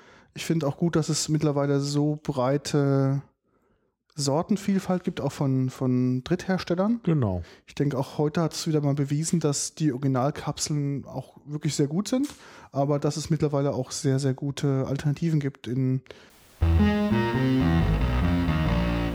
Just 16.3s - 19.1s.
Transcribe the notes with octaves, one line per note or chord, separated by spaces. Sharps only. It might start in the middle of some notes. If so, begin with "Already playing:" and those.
E2
G#3
A#2
C3
E2
G#1
B1
F2
D#2
A#1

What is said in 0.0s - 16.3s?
Ich finde auch gut, dass es mittlerweile so breite Sortenvielfalt gibt, auch von, von Drittherstellern. Genau. Ich denke, auch heute hat es wieder mal bewiesen, dass die Originalkapseln auch wirklich sehr gut sind, aber dass es mittlerweile auch sehr, sehr gute Alternativen gibt in